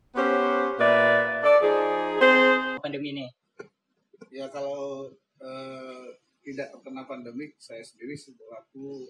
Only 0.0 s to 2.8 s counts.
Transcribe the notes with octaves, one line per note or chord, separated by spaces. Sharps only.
B3 C#4 G4 C5
A#2 A#3 B4 D5 E5
A4 D5
F3 D#4 G#4
C4 G#4 C5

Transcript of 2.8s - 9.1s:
pandemi ini? Ya kalau eh, tidak terkena pandemik, saya sendiri selaku